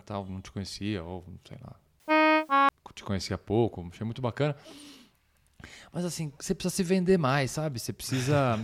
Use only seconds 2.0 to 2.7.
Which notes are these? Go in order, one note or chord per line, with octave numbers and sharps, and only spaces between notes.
D#4
C#4